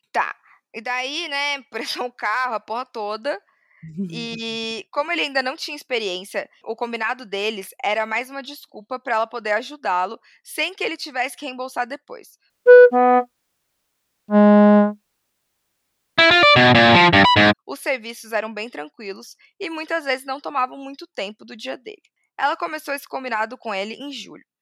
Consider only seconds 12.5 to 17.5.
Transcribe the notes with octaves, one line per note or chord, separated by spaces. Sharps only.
B4
B3
G#3
E4
F4
D5
B2
A#2
F3
G2
B5
G#2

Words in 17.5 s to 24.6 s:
Os serviços eram bem tranquilos e muitas vezes não tomavam muito tempo do dia dele. Ela começou esse combinado com ele em julho.